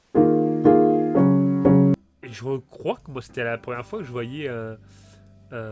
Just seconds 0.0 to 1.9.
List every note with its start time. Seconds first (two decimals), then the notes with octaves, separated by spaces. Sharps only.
0.14 D#3 A#3 F4 G#4
0.64 D#3 A#3 F4 G#4
1.15 C#3 F#3 C#4
1.65 C#3 F#3 C#4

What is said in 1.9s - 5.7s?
je crois que moi c'était la première fois que je voyais un,